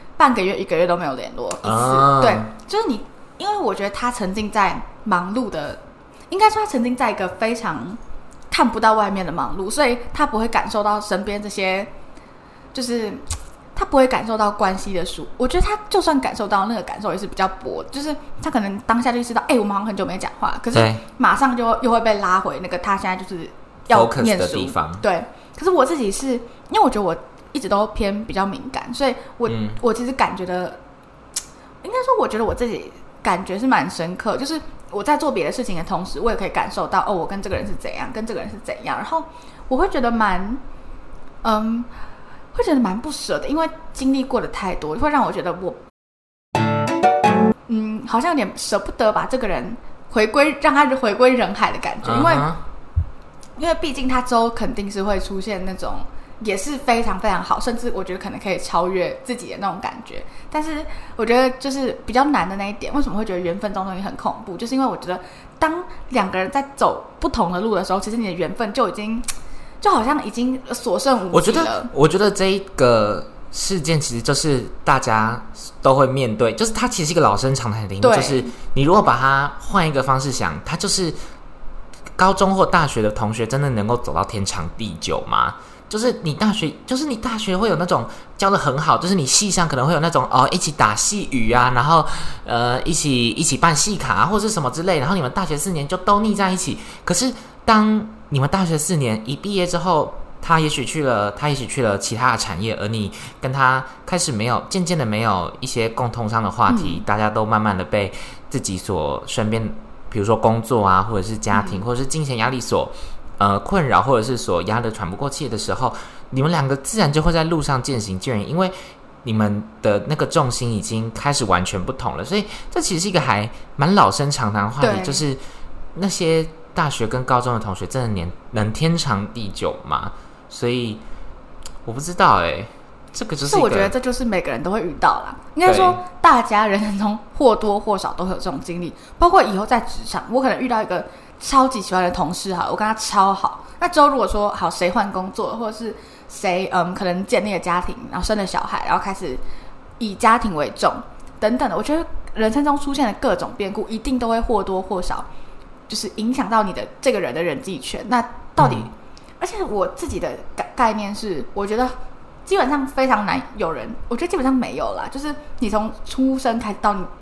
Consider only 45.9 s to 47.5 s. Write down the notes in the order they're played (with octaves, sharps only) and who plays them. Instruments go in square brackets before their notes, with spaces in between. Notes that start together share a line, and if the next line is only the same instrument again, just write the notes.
[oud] A2 D3 [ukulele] A5
[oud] C#4 E4
[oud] F#4 D5 [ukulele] A#4 F#5
[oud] G#2 F#3 A3 [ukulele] G#5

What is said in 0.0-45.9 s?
半个月、一个月都没有联络一次。哦对，就是你，因为我觉得他曾经在忙碌的，应该说他曾经在一个非常看不到外面的忙碌，所以他不会感受到身边这些，就是。他不会感受到关系的疏，我觉得他就算感受到那个感受也是比较薄，就是他可能当下就意识到，哎、我们好像很久没讲话，可是马上就又会被拉回那个他现在就是要念书的地方对，可是我自己是因为我觉得我一直都偏比较敏感，所以我、嗯我其实感觉的，应该说我觉得我自己感觉是蛮深刻，就是我在做别的事情的同时，我也可以感受到哦，我跟这个人是怎样，跟这个人是怎样，然后我会觉得蛮，嗯，会觉得蛮不舍的，因为经历过的太多，会让我觉得我